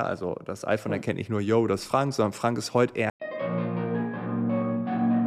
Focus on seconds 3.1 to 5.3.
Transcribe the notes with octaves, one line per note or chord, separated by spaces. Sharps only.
D#5
C5
A#2 F3 A#3 C#5
C5
A#4
G#4
A#2 F#3 A#3 C5
C#5
A#2 F#3 A#3 F#5
D#5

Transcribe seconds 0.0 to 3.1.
also das iPhone erkennt nicht nur, yo, das ist Frank, sondern Frank ist heute eher